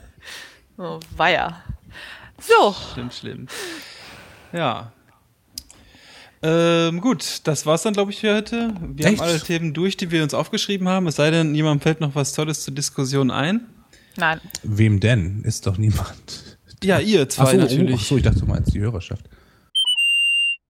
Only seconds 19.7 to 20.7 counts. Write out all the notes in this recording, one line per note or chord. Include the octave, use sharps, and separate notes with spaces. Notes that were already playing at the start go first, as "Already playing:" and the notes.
G7
F#7
F7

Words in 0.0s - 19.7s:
Oh, weia. So, Schlimm, schlimm. Ja. Ähm, gut, das war's dann, glaube ich, für heute. Wir Echt? haben alle Themen durch, die wir uns aufgeschrieben haben. Es sei denn, jemandem fällt noch was Tolles zur Diskussion ein. Nein. Wem denn? Ist doch niemand. Ja, ihr zwei Ach so, natürlich. Oh, ach so, ich dachte, du meinst die Hörerschaft.